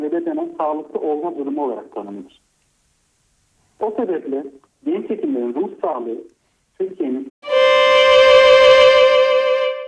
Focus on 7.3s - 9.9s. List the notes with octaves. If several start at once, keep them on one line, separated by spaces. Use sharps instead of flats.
C5 D5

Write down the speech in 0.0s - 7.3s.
ve bedenen sağlıklı olma durumu olarak tanımlanır. O sebeple genç hekimlerin ruh sağlığı Türkiye'nin